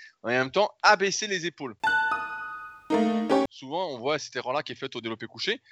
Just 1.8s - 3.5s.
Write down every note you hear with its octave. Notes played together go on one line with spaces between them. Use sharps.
A5 F#6
D#6
A3 A#3 D#4
C#4 G4 C#5